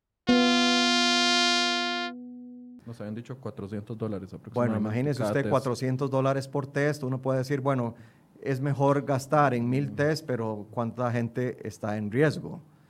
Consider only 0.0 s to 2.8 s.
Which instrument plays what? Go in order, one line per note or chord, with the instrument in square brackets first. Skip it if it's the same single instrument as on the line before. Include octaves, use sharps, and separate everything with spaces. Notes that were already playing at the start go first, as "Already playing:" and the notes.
[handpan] B3 [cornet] F4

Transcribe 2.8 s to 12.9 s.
Nos habían dicho 400 dólares aproximadamente. Bueno, imagínese usted 400 dólares por test. Uno puede decir, bueno, es mejor gastar en mil test, pero ¿cuánta gente está en riesgo?